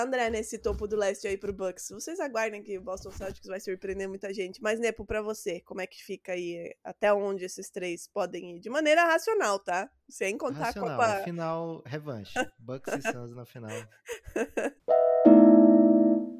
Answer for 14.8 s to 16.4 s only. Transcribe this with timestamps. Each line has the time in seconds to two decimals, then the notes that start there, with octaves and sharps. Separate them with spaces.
14.88 B4 D#5 E5 F#5
15.25 A3 B3 D#4 E4 D5 E5